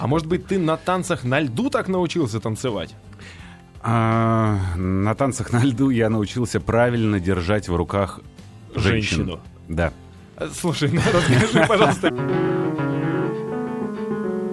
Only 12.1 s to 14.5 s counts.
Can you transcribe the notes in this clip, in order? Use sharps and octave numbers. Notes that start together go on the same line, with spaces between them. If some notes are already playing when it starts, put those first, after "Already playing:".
Already playing: B2
C#3
F#3
E3
F#3
D#3
C#3
D#3
E3
F#3
A3
A3
B3
A3
G#3
A3
G#3
F#3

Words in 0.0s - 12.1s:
А может быть, ты на танцах на льду так научился танцевать? А, на танцах на льду я научился правильно держать в руках женщину. женщину. Да. Слушай, ну расскажи, пожалуйста,